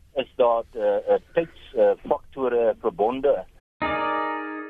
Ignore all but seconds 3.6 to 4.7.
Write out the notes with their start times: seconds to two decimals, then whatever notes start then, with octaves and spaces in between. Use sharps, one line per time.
3.82 D#4 G#4 A#4 D5